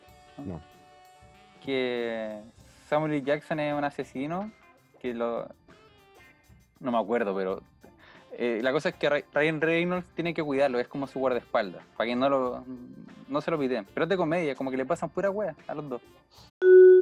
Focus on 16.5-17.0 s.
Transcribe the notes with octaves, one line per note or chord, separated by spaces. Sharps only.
F#4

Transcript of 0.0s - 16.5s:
No. Que Samuel L. Jackson es un asesino que lo. No me acuerdo, pero. eh, la cosa es que Ryan Reynolds tiene que cuidarlo, es como su guardaespaldas, para que no lo no se lo piden. Pero es de comedia, como que le pasan pura wea a los dos.